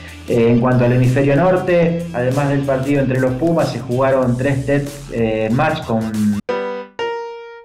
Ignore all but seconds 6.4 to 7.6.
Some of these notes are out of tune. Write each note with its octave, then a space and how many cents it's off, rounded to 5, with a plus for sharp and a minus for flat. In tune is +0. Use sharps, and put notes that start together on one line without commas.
G3 +0 B3 +0
A#4 +0 A#5 +0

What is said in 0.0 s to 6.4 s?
en cuanto al hemisferio norte, además del partido entre los Pumas, se jugaron tres test match con,